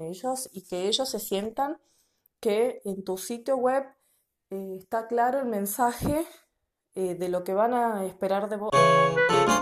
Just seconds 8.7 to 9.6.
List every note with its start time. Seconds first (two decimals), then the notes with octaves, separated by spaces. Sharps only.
8.73 C#3 E3 C#5
9.17 B4
9.29 C#3 F3 A4
9.47 D2 C#4 F4 C6